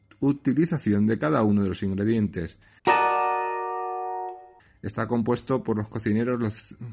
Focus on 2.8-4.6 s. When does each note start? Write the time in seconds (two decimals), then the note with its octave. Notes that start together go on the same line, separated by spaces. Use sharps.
2.87 F#4 A#4 D5 D#5 F#5 A5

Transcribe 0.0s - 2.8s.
utilización de cada uno de los ingredientes.